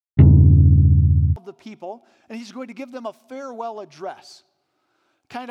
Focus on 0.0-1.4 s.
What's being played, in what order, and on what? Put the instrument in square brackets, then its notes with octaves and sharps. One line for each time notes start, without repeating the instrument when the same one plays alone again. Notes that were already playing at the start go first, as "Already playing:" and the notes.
[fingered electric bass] E2 G2 C#3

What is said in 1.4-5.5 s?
of the people and he's going to give them a farewell address. Kind